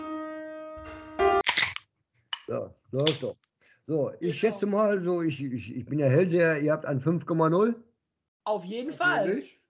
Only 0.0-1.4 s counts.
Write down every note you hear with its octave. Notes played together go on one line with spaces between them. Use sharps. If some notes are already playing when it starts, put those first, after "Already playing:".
Already playing: D#4
F4 G4